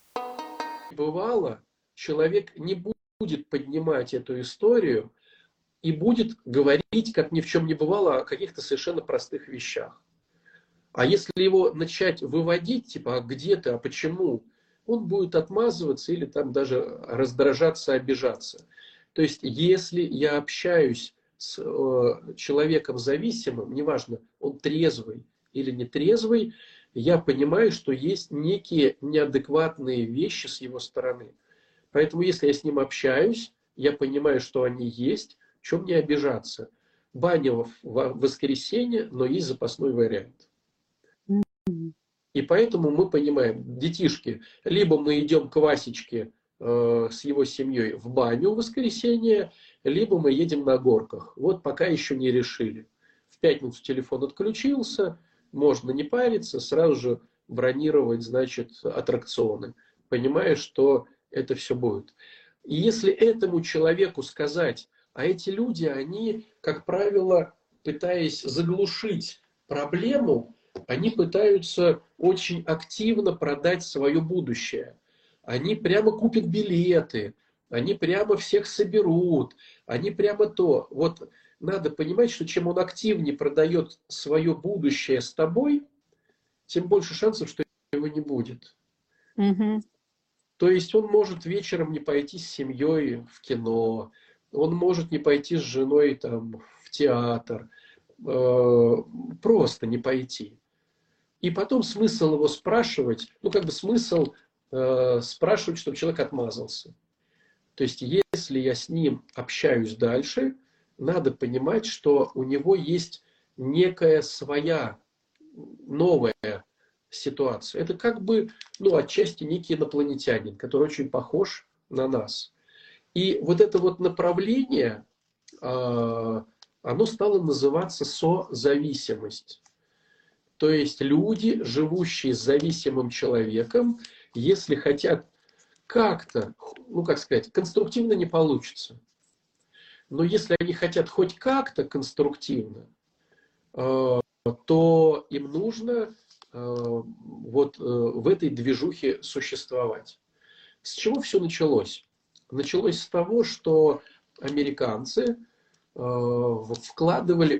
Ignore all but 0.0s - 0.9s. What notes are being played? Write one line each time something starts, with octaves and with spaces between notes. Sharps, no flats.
B3
D#4
D#4